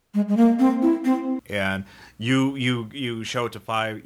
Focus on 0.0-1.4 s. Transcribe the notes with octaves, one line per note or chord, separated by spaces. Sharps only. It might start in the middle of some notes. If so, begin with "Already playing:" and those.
G#3
G#3
A#3
C4
E4
C4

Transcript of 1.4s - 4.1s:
And you you you show it to five.